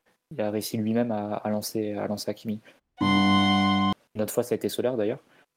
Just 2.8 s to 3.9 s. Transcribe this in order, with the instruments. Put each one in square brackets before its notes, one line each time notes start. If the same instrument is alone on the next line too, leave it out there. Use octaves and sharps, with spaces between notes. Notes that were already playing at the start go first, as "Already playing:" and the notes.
[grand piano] G2 [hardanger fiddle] F#5 C6